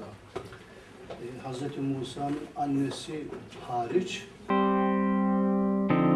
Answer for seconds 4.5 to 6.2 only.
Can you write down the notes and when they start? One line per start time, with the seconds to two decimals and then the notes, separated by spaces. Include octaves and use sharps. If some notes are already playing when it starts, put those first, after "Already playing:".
Already playing: G3 C4 G4 C5
5.90 D3 F3 C4 D#4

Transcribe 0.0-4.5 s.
da e, Hz. Musa'nın annesi hariç